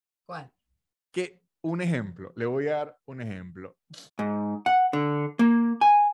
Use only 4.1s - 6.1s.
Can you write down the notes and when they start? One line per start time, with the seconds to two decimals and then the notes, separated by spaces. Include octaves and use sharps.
4.19 G#2
4.66 F#5
4.93 D3
5.39 A#3
5.81 G#5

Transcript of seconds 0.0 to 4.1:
¿Cuál? Que un ejemplo, le voy a dar un ejemplo.